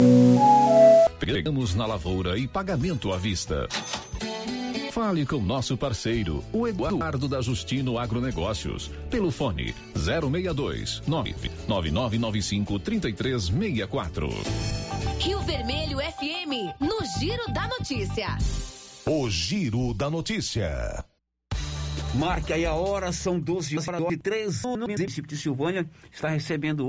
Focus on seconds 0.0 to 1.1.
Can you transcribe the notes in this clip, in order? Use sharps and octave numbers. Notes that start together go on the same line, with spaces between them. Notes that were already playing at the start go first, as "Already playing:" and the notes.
Already playing: B2 F#3 B3
C#3 G#3 B3 G#5
E5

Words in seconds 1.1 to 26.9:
Pegamos na lavoura e pagamento à vista. Fale com nosso parceiro, o Eduardo da Justino Agronegócios, pelo fone 062 99995 3364. Rio Vermelho FM, no Giro da Notícia. O Giro da Notícia. Marque aí a hora, são 12 horas e 3 O município de Silvânia está recebendo